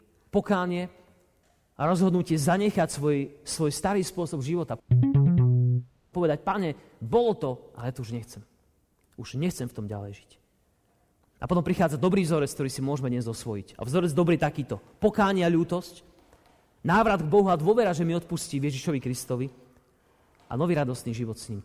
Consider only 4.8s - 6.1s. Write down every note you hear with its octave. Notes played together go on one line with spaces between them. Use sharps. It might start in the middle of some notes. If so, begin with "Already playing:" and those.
B2
C#4
C#3
F3
B2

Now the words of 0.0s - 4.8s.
Pokánie, a rozhodnutie zanechať svoj, svoj starý spôsob života.